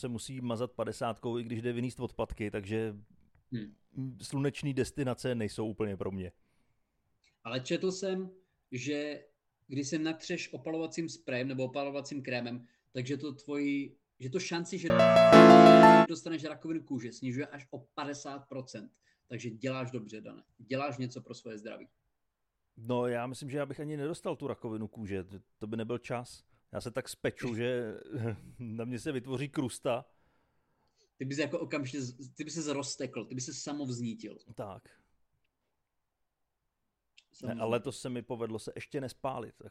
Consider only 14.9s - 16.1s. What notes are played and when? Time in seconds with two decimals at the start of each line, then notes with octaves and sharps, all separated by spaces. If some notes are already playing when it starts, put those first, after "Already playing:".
Already playing: A#2 F3 A#3 C#5 D5
14.99 E5
15.16 E5
15.32 E3 A3 C#4 F4 E5
15.50 F5
15.66 E5
15.83 A5